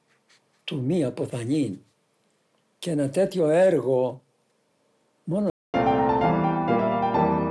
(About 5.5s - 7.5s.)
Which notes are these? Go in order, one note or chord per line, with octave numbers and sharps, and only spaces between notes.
C2 A#2 A3 C4 F5
G5
A#5
A5
E2 E3 G3 F5
G5
A#2 G3 A#3 F5
E5
F5
G5
F2 E3 G3 A#3 A5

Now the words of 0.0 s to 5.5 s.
του μη αποθανήν. Και ένα τέτοιο έργο μόνο